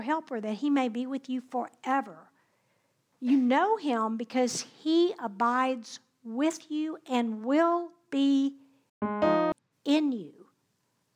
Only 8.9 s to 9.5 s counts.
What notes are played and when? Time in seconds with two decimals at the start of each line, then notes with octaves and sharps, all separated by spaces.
9.02 G#3
9.22 F3 D#4